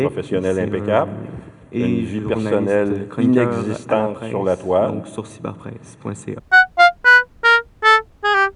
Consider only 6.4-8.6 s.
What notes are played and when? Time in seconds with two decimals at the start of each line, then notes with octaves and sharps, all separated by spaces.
6.52 F#5
6.79 F5
7.05 B4
7.44 A#4
7.84 A4
8.24 G#4
8.34 G4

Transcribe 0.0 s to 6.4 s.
professionnel un- impeccable, et une vie personnelle la inexistante sur la toile. Donc sur cyberpresse.ca.